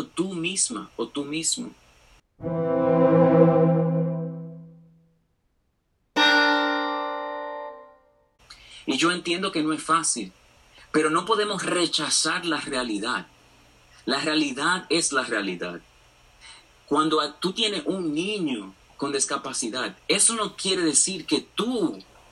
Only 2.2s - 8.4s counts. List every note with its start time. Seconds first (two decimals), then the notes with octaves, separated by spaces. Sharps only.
2.42 E3 C4
6.16 C4 D4 A#4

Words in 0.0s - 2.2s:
tú misma o tú mismo.